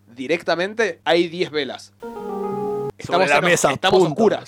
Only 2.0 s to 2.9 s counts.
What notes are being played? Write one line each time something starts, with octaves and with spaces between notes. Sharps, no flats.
A#3 A#4
G3 G#4
G4
A#3
G#4
C#3
A#3